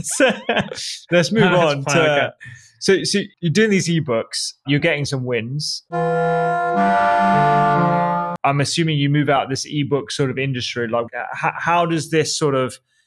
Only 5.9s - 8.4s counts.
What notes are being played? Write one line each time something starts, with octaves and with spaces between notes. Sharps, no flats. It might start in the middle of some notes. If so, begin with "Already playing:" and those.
E3 F4
G3 D4 F4
D3
F3